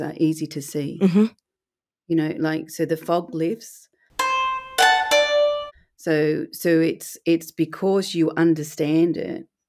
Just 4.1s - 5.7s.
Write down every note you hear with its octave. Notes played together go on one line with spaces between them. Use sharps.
C5
F#5 G5 A5
D5